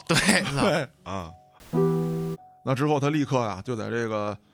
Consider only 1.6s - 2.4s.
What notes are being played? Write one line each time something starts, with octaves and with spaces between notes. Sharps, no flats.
E3 B3 E4 G4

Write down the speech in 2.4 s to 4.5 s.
那之后他立刻呀、就在这个